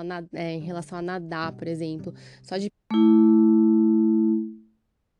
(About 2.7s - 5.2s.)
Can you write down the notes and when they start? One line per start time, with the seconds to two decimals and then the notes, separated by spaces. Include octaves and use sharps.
2.91 A3 E4